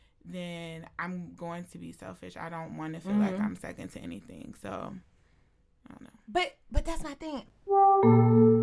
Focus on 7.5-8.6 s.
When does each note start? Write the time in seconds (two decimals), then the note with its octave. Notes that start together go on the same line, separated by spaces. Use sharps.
7.69 G4
8.03 A#2 A#3 A4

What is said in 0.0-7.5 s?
then I'm going to be selfish. I don't want to feel like mm-hmm. I'm second to anything. So I don't know. But but that's my thing.